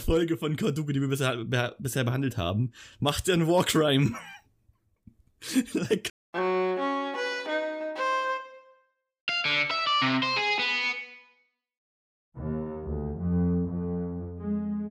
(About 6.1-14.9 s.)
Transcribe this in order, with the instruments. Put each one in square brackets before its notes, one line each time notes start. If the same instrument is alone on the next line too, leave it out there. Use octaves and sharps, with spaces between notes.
[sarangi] F#3
C#4
B4
D#4
C5
[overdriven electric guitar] F5
D3
E5
D5
C3
C5
G#4
B3
[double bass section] D#2
D2
F2
F2
G#3